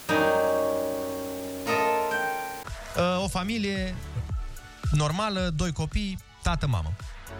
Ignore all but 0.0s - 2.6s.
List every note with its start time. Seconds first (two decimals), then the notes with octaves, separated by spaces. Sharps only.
0.09 F#2 G3 C#4 D#4 G#5
1.66 F4 A4 A#4 D#5 E5
2.11 G5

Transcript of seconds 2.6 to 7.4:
Uh, O familie normală, doi copii, tată-mamă.